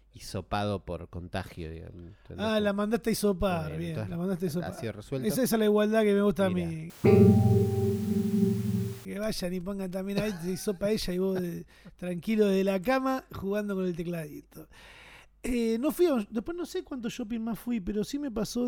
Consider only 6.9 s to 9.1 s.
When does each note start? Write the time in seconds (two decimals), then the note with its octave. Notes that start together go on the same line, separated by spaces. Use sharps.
7.04 G2 A#2 F#3 G#3 A3 G4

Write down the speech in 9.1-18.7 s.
Que vayan y pongan también ahí, se hisopa ella y vos de- tranquilo de la cama jugando con el tecladito. Eh, no fui a- después no sé cuánto shopping más fui, pero sí me pasó